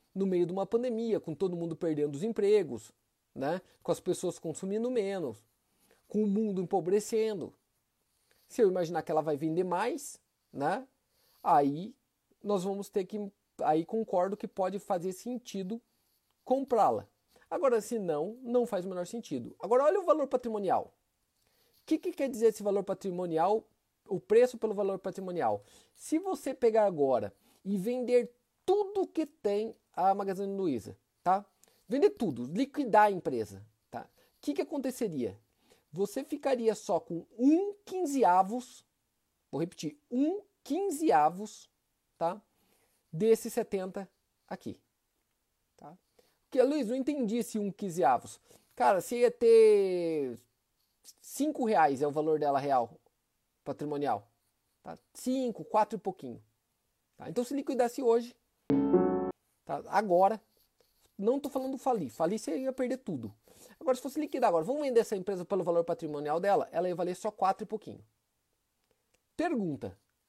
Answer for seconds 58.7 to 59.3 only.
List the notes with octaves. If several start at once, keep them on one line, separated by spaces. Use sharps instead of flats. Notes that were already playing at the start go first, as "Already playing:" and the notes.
Already playing: C#2 C#3 A4
F#3